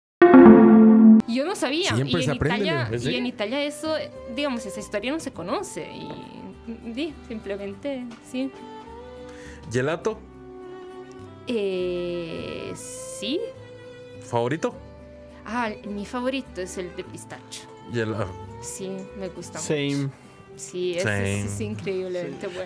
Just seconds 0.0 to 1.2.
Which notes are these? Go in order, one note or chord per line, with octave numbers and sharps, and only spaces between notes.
F4
C4
A3